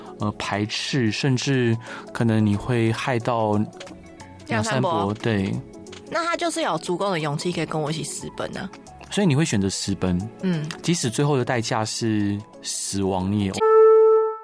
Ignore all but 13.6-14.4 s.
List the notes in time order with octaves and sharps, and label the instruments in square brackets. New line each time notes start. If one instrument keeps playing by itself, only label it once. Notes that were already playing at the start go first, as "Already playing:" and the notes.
Already playing: [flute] A4